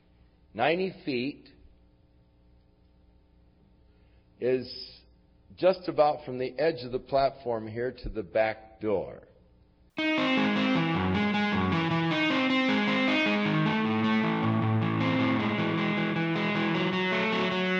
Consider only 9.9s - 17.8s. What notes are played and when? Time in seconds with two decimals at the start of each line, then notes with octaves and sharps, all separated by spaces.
9.98 D#4
10.18 C4
10.37 G#3
10.56 C4
10.75 E3
10.95 F#2
11.14 G#3
11.34 G#3
11.52 F#2
11.72 E3
11.91 E3
12.11 D#4
12.30 C4
12.50 C4
12.69 G#3
12.88 C4
13.08 D#4
13.26 G#3
13.45 D#3
13.66 A3
13.85 A2
14.04 A3
14.23 E3
14.42 A2
14.62 A2
14.82 E3
15.00 C4
15.19 A2
15.39 G#3
15.58 E3
15.78 G#3
15.97 E3
16.16 E3
16.36 G#3
16.55 E3
16.75 F#3
16.93 F#3
17.12 A3
17.32 F#3
17.51 F#3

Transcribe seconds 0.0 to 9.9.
90 feet is just about from the edge of the platform here to the back door.